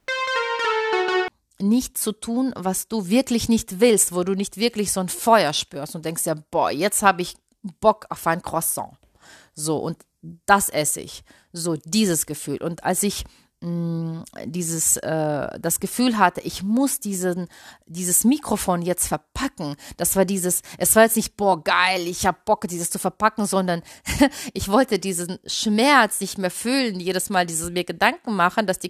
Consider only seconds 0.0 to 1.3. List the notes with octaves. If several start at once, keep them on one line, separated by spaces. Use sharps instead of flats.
C5
C5
A#4
A#4
A4
F#4
F#4